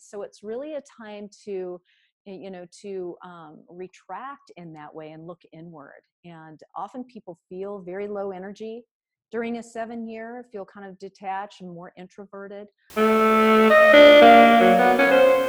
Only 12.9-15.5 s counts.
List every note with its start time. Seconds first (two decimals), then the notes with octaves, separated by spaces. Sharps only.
12.97 A3
13.70 D#5
13.93 D4
14.22 A#3
14.61 F#3
14.79 B3
14.99 C#4
15.12 C5